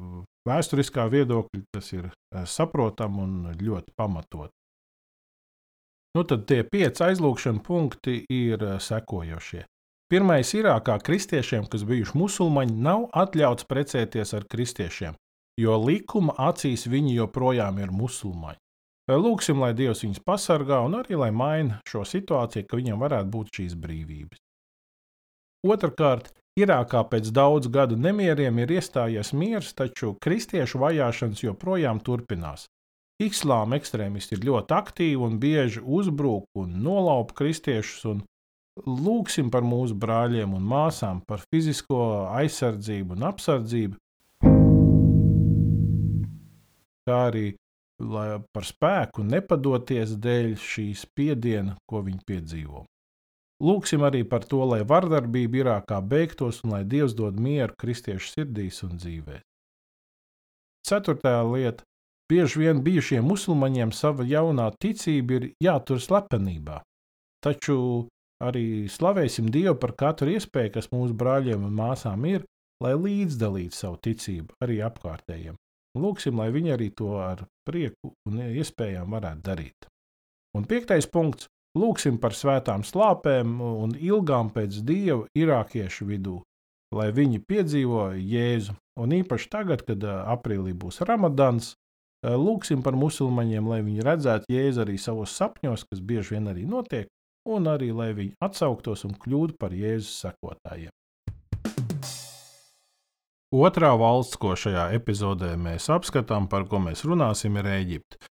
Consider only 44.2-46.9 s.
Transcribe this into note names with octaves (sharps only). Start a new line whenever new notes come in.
G#1 E2 D#3 C4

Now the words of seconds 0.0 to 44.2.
vēsturiskā viedokļa tas ir e, saprotami un ļoti pamatot. Nu, tad tie pieci aizlūgšana punkti ir eh, sekojošie. Pirmais ir, kā kristiešiem, kas bijuši musulmaņi, nav atļauts precēties ar kristiešiem, jo likuma acīs viņi joprojām ir musulmaņi. Lūksim, lai Dievs viņus pasargā un arī lai maina šo situāciju, ka viņiem varētu būt šīs brīvības. Otrakārt, Irākā pēc daudzu gadu nemieriem ir iestājies miers, taču kristiešu vajāšanas joprojām turpinās. islāma ekstrēmisti ir ļoti aktīvi un bieži uzbruk un nolaupa kristiešus. Un lūksim par mūsu brāļiem un māsām, par fizisko aizsardzību un apsardzību,